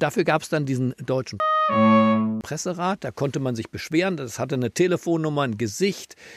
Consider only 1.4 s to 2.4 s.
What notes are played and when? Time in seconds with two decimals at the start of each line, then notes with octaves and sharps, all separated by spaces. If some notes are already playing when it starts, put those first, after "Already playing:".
Already playing: D#5
1.69 A2 C#5